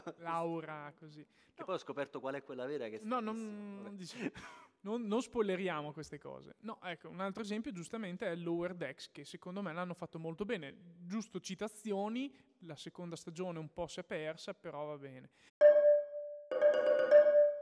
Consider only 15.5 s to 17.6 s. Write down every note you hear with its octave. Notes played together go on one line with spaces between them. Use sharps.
D5
C5
D5
C5
C5
C5
D5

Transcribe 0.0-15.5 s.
Laura, così. Che poi ho scoperto qual è quella vera che No, non, vabbè. dici- non- non spoileriamo queste cose. No, ecco, un altro esempio giustamente è Lower Decks, che secondo me l'hanno fatto molto bene. Giusto citazioni, la seconda stagione un po' si è persa, però va bene.